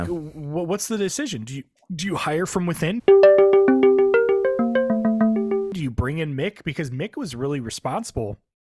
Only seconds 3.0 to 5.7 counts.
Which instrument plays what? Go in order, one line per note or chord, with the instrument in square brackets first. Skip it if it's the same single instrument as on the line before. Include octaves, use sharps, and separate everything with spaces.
[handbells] G4
D5
G4
G4
C4
G4
G4
A#4
G4
C5
A#3
C5
A3
A3
A3
G4
G4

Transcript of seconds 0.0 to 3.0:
like wh- what's the decision do you do you hire from within?